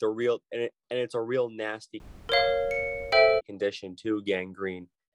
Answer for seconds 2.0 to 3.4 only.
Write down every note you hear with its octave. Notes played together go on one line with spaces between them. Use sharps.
A#4 C#5 F5
C#7
A4 C5 E5 G5